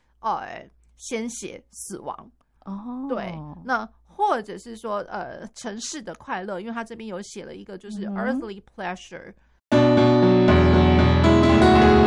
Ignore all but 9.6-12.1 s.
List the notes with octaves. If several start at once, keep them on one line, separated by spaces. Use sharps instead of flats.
B2 D4
B2
F#3
E2
F#3
B2
G#3 E4
E4
D2
F#4
D2
G#4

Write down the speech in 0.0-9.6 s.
哦，鲜血死亡哦，对。那或者是说，呃，城市的快乐，因为他这边有写了一个就是 earthly pleasure。